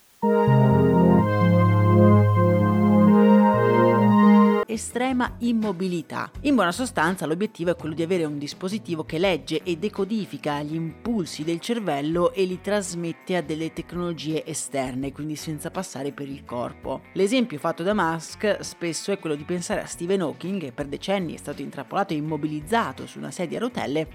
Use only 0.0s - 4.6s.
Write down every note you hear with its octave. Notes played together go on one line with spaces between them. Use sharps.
G#3 A#4 A#5
C3
F2
F3
G#2 C5 C6
F3
G#2
G#3
G#2
F3
G#2
G#3
G#3 A#4 A#5
G#3
A#2 C5 C6
A#2
G#3 A#5
C6
G#3 A#4 A#5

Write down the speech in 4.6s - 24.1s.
estrema immobilità. In buona sostanza l'obiettivo è quello di avere un dispositivo che legge e decodifica gli impulsi del cervello e li trasmette a delle tecnologie esterne, quindi senza passare per il corpo. L'esempio fatto da Musk spesso è quello di pensare a Stephen Hawking, che per decenni è stato intrappolato e immobilizzato su una sedia a rotelle.